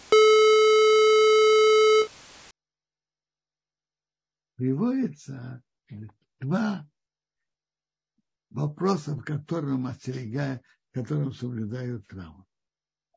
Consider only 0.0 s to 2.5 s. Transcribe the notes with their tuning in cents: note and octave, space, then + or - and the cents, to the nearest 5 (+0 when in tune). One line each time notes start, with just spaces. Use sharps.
A4 -30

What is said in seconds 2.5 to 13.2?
приводится два вопросов, которым остерегают, которым соблюдают травму.